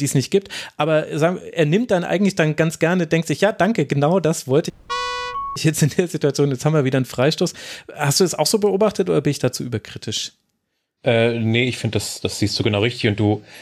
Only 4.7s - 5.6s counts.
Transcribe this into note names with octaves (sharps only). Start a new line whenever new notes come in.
B4 C#6
C#6